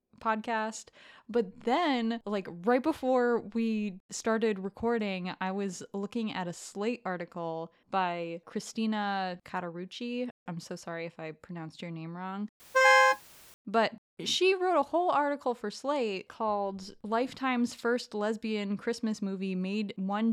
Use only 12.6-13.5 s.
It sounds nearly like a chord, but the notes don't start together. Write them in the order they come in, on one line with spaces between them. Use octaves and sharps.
C5 C6 G#5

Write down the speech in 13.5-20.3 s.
But she wrote a whole article for Slate called Lifetime's First Lesbian Christmas Movie Made One